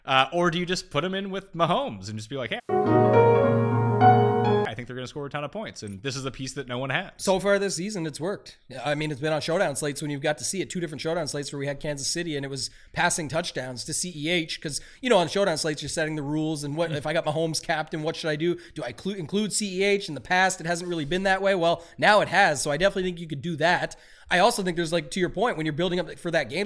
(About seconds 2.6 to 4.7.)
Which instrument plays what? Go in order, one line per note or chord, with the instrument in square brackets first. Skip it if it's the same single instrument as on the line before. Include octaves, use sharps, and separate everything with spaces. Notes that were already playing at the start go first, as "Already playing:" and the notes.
[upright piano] G#3 F#4
A#2 D#4
F#4
G#3
C#5
A#2 A#4
G#3
C#5
A#2
G#3
A#2
G#3
A#2 F#5
G#3
A#2
G#3 G#5